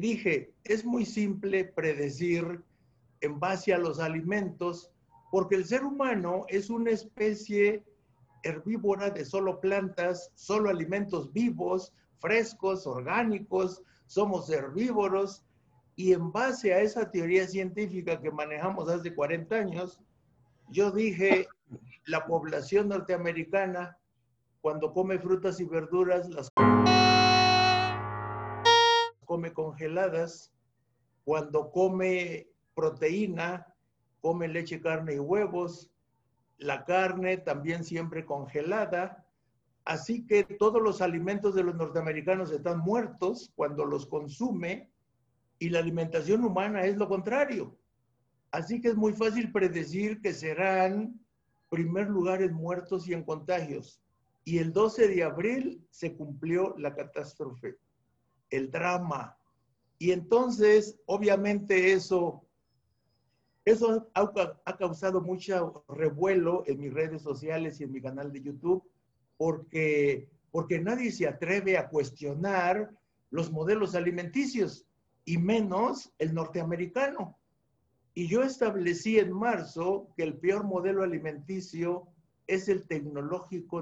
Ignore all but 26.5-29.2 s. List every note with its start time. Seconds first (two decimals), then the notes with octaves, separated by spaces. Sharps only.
26.57 B1 G#2 C6
26.87 F#4
28.65 A#4